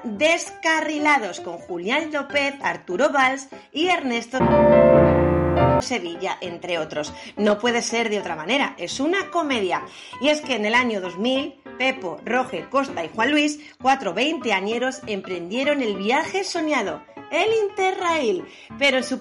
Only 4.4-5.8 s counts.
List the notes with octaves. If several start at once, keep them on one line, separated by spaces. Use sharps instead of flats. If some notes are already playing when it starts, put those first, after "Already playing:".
Already playing: D2 C3 F3 A#3 D4
D5
C5 E5
E2 D3 F3
D5 F5
C3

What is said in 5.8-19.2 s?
Sevilla, entre otros. No puede ser de otra manera, es una comedia. Y es que en el año 2000, Pepo, Roge, Costa y Juan Luis, cuatro veinteañeros, emprendieron el viaje soñado el Interrail, pero en su